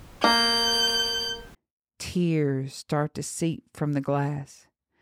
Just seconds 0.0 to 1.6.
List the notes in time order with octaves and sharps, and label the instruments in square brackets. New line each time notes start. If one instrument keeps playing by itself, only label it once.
[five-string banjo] A#3 [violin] G6